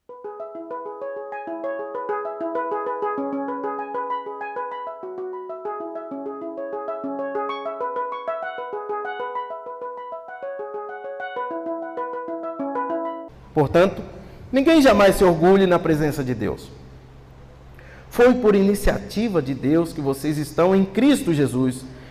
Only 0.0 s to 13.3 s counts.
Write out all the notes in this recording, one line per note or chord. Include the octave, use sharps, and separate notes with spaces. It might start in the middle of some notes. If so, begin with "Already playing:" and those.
B4
G#4
E5
E4
B4
G#4
C#5
G#4
G#5
E4
C#5
G#4
B4
G#4
E5
E4
B4
G#4
B4
G#4
C#4
C#4
B4
G#4
G#5
B4
B5
G#4
G#5
B4
B5
E5
F#4
F#4
B5
E5
G#4
E4
E5
C#4
G#4
E4
C#5
G#4
E5
C#4
C#5
G#4
C#6
E5
B4
B4
C#6
E5
F#5
B4
G#4
G#4
F#5
B4
B5
E5
B4
B4
B5
E5
F#5
C#5
G#4
G#4
F#5
C#5
F#5
B4
E4
E4
F#5
B4
B4
E4
E5
C#4
B4
E4
B5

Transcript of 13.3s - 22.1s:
Portanto, ninguém jamais se orgulhe na presença de Deus. Foi por iniciativa de Deus que vocês estão em Cristo Jesus,